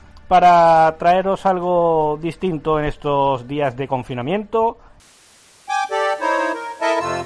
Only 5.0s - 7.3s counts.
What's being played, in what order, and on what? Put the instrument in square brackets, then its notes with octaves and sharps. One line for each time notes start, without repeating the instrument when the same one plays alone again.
[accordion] G5 G#5 D6
G4 A4 D5
D#4 E4 C5 C#5
A#4
E4 A4 A#4 D#5 E5 A5
F2 C3 A3 F4 E6